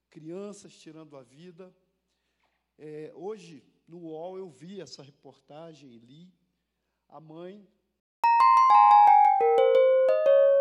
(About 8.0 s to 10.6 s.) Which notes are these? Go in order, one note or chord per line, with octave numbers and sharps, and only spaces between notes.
A#5
C6
C6
G#5
A#5
G#5
G5
G5
A#4
C5
C5
D#5
C#5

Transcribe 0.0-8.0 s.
crianças tirando a vida. É, hoje, no UOL, eu vi essa reportagem li. A mãe